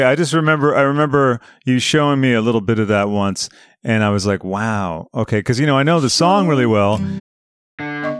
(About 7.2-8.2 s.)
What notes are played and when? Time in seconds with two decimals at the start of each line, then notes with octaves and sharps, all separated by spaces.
7.80 D3
8.03 B3 D#5 C#6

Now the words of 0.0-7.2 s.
I just remember, I remember you showing me a little bit of that once, and I was like, wow, okay, because you know I know the song really well,